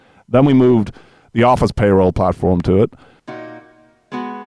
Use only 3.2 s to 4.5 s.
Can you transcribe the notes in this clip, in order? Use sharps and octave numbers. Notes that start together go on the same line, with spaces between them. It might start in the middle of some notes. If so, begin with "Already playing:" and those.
A#2 A#3 D#4 F#4
G#3 B3 F#4